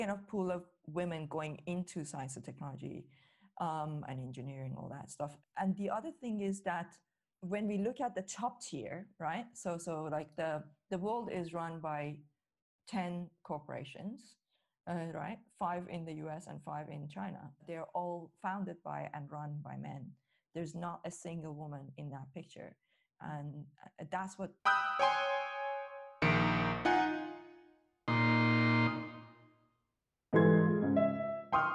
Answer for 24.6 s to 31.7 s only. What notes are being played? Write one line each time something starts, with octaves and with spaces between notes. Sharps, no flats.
G5 B5 D#6 E6 F#6 G6
C#5 G5 G#5 C6
A#1 D#3 C#7 D7
D#4 F4 F#5 G#5
A#2 D#4 C6
G#2 E3 G3 A4 C6 G#6
G#3 F4
G#2 C#3
E5
G5 C6 C#6 D#6 F6